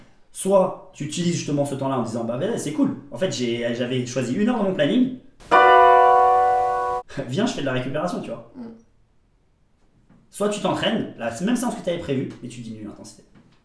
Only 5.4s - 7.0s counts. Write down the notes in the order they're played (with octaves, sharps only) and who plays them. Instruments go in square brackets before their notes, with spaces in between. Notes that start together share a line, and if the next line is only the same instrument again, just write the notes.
[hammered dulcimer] F#4 B4 D5 F5